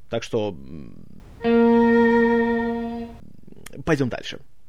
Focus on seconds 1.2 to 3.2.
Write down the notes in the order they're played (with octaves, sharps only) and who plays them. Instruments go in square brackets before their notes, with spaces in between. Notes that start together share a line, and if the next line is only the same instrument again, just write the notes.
[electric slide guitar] A#3 [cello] A#4